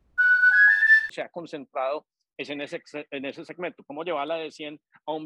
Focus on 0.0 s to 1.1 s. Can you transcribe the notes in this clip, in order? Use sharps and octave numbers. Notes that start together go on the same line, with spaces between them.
F#6
F#6
G#6
A6
A6